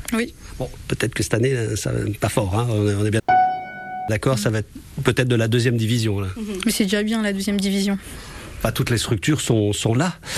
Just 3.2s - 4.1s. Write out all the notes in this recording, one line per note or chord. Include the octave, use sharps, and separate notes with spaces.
F#5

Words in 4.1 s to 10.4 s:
d'accord, ça va être peut-être de la deuxième division. Là. Mais c'est déjà bien la deuxième division. Toutes les structures sont, sont là,